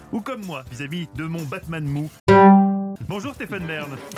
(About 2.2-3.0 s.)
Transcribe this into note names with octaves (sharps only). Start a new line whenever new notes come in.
G3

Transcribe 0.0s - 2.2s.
ou comme moi vis-à-vis de mon Batman mou.